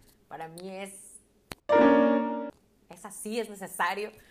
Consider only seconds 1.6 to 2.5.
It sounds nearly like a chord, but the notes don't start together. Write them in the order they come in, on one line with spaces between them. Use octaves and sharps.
D5 A#4 D4 A#3 C#4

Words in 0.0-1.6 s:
para mí es,